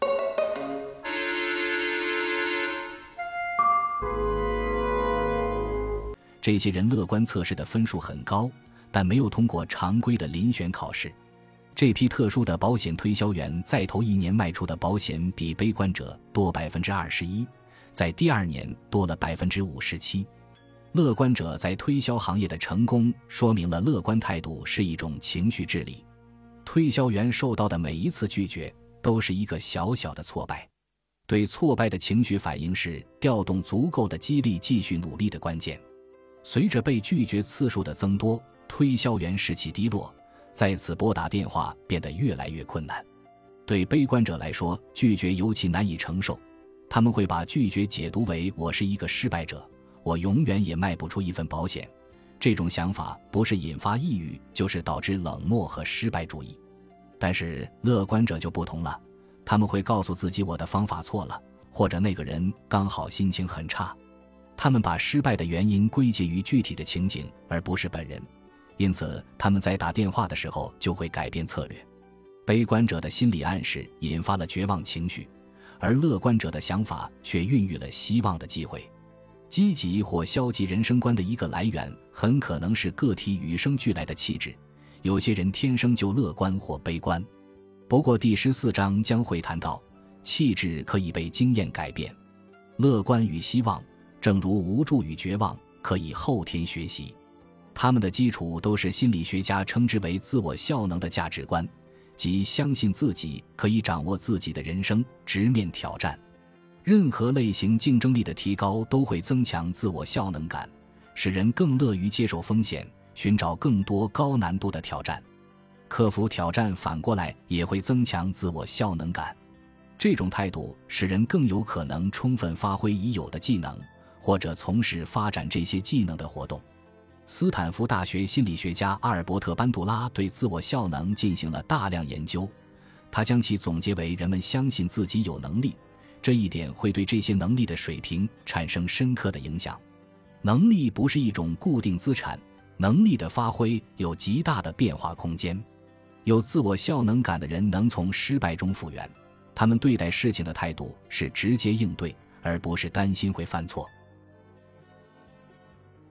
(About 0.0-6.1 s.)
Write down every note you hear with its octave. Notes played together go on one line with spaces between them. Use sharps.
C#5
E5
D#5
C#3
D4 D#4 F4 A4 C#5
F5
D6
G#1 A#3 G#4 B4 C6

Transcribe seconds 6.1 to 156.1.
这些人乐观测试的分数很高，但没有通过常规的遴选考试。这批特殊的保险推销员在头一年卖出的保险比悲观者多百分之二十一，在第二年多了百分之五十七。乐观者在推销行业的成功，说明了乐观态度是一种情绪智力。推销员受到的每一次拒绝，都是一个小小的挫败。对挫败的情绪反应是调动足够的激励继续努力的关键。随着被拒绝次数的增多，推销员士气低落，再次拨打电话变得越来越困难。对悲观者来说，拒绝尤其难以承受，他们会把拒绝解读为我是一个失败者，我永远也卖不出一份保险。这种想法不是引发抑郁，就是导致冷漠和失败主义。但是乐观者就不同了，他们会告诉自己我的方法错了，或者那个人刚好心情很差。他们把失败的原因归结于具体的情景，而不是本人，因此他们在打电话的时候就会改变策略。悲观者的心理暗示引发了绝望情绪，而乐观者的想法却孕育了希望的机会。积极或消极人生观的一个来源，很可能是个体与生俱来的气质。有些人天生就乐观或悲观。不过第十四章将会谈到，气质可以被经验改变。乐观与希望，正如无助与绝望，可以后天学习。他们的基础都是心理学家称之为自我效能的价值观，即相信自己可以掌握自己的人生，直面挑战。任何类型竞争力的提高都会增强自我效能感，使人更乐于接受风险，寻找更多高难度的挑战。克服挑战反过来也会增强自我效能感。这种态度使人更有可能充分发挥已有的技能，或者从事发展这些技能的活动。斯坦福大学心理学家阿尔伯特·班杜拉对自我效能进行了大量研究，他将其总结为人们相信自己有能力。这一点会对这些能力的水平产生深刻的影响。能力不是一种固定资产，能力的发挥有极大的变化空间。有自我效能感的人能从失败中复原，他们对待事情的态度是直接应对，而不是担心会犯错。